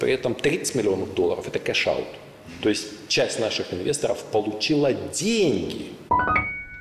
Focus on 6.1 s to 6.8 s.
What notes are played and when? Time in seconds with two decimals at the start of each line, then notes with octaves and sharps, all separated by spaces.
6.11 B5
6.19 F#6
6.27 D#6
6.36 C#7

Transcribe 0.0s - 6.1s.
При этом 30 миллионов долларов– это cash-out. То есть часть наших инвесторов получила деньги